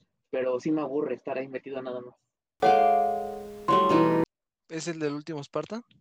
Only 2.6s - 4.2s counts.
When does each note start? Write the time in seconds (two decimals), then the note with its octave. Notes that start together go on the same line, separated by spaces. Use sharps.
2.62 G#3 A4 C#5 F5 F#5 D6
3.68 F#3 G3 A3 C6
3.89 B2 E3 D#4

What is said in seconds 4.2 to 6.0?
¿es el del último Spartan?